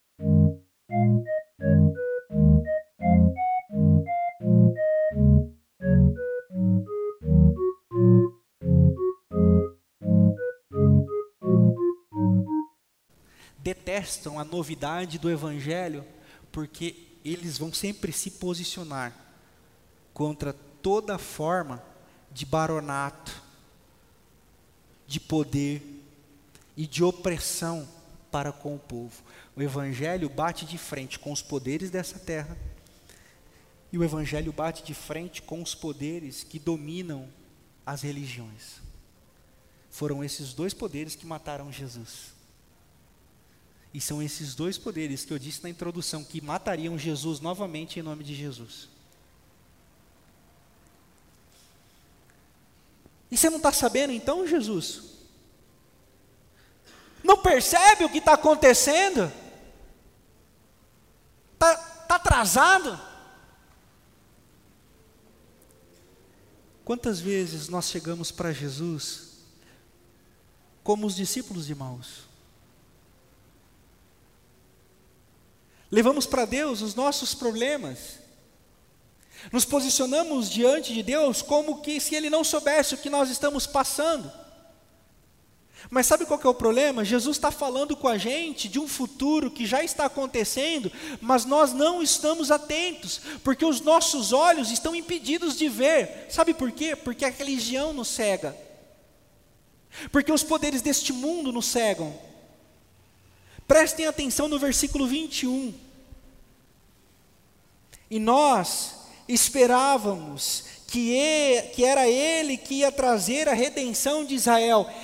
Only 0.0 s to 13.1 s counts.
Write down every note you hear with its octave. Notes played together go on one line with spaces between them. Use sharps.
F#2 D#3 G#3
A#2 G#3 F5
D#5
F#2 D#3 G#3 C#5
B4
D#2 D#3 G#3
D#5
F2 F3 G#3 F5
F#5
F#2 D#3 G#3
F5
A#2 F3 G#3
D#5
D#2 C#3 G#3
D#2 C#3 F#3 C#5
B4
G#2 F#3
G#4
D#2 D#3 F#3
F#4
A#2 F#3 F4
F2 C#3 F3
F#4
F2 F3 G#3 G#4
G#2 F3 G#3
B4
F#2 C#3 G#3 G#4
G#4
A#2 F3 G#3 F#4
F4
G#2 F#3 D#4
D#4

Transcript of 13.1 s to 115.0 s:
detestam a novidade do evangelho porque eles vão sempre se posicionar contra toda forma de baronato, de poder e de opressão para com o povo. O Evangelho bate de frente com os poderes dessa terra, e o Evangelho bate de frente com os poderes que dominam as religiões. Foram esses dois poderes que mataram Jesus. E são esses dois poderes que eu disse na introdução que matariam Jesus novamente em nome de Jesus. Você não está sabendo então, Jesus? Não percebe o que está acontecendo? Está tá atrasado? Quantas vezes nós chegamos para Jesus como os discípulos de Maus? Levamos para Deus os nossos problemas, nos posicionamos diante de Deus como que se Ele não soubesse o que nós estamos passando. Mas sabe qual é o problema? Jesus está falando com a gente de um futuro que já está acontecendo, mas nós não estamos atentos, porque os nossos olhos estão impedidos de ver. Sabe por quê? Porque a religião nos cega, porque os poderes deste mundo nos cegam. Prestem atenção no versículo 21. E nós esperávamos que, era ele que ia trazer a redenção de Israel.